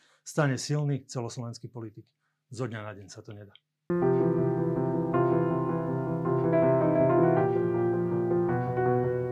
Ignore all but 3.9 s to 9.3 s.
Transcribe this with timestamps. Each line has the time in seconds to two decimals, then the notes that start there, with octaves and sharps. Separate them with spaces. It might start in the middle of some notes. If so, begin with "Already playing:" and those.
Already playing: F3
4.02 C3 G4
4.20 E3
4.38 C3
4.58 E3
4.76 C3
4.94 E3
5.13 C3 F4
5.32 E3
5.50 C3
5.69 E3
5.88 C3
6.07 E3
6.25 C3 F4
6.44 E3
6.53 E4
6.62 C3
6.81 E3 D#4
6.95 C3 E4
7.09 F4
7.18 E3
7.23 F#4
7.37 A#2 G4
7.55 F3
7.74 A#2
7.93 F3
8.11 A#2
8.31 F3
8.49 B2 F#4
8.67 B2
8.77 F#4
8.86 B2
9.04 B2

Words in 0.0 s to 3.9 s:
stane silný celoslovenský politik. Zo dňa na deň sa to nedá.